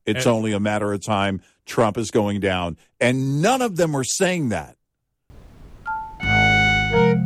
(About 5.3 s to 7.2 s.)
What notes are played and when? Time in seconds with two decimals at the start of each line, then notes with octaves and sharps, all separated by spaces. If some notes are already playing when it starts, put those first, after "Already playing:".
5.86 A5 F6
6.23 G#1 F#5
6.93 C3 F3 G#3 A#4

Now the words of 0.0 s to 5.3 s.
It's and- only a matter of time. Trump is going down. And none of them are saying that.